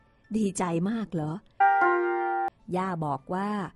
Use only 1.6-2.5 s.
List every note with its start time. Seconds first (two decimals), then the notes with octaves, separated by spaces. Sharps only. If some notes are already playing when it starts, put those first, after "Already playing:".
Already playing: G4 A#4
1.81 F4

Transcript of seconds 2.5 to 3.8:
ย่าบอกว่า